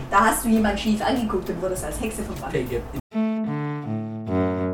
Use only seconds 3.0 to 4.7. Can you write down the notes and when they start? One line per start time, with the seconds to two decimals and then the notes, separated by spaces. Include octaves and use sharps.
3.13 A3
3.47 D3
3.87 A2
4.28 F#2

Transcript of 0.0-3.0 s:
Da hast du jemand schief angeguckt und wurdest als Hexe verbrannt. Pay Gap